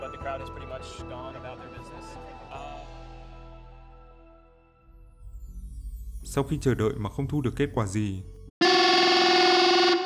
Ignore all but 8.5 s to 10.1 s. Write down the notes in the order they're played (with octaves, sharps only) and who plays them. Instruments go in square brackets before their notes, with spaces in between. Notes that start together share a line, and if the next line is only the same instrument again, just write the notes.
[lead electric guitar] F4 F#4